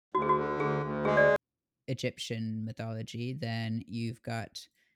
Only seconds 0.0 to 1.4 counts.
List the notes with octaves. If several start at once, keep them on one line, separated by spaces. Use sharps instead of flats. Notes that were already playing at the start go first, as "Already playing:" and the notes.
D2 F#4
G#4
F#4
D3
D2 G#4
D2
G#3 G#4
D5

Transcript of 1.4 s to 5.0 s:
Egyptian mythology, then you've got